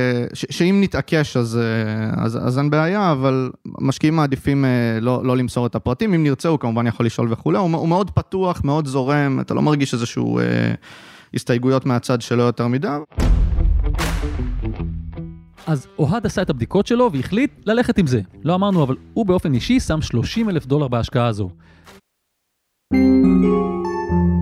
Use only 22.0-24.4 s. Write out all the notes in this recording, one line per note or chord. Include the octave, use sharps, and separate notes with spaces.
E2 G3 C4 G4 C7
G#1 F#3 D#6
F4 G4 G#4 C#6
A5
E2 F3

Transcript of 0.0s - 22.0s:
ש, שאם נתעקש אז, אה, אז, אז אין בעיה, אבל משקיעים מעדיפים אה, לא, לא למסור את הפרטים, אם נרצה הוא כמובן יכול לשאול וכולי, הוא, הוא מאוד פתוח, מאוד זורם, אתה לא מרגיש איזשהו אה, הסתייגויות מהצד שלו יותר מדי. אז אוהד עשה את הבדיקות שלו והחליט ללכת עם זה. לא אמרנו, אבל הוא באופן אישי שם 30 אלף דולר בהשקעה הזו.